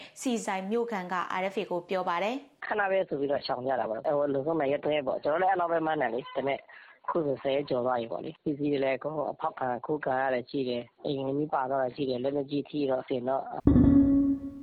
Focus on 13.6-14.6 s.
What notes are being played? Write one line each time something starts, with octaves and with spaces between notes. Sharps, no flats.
C#4
B3
C#4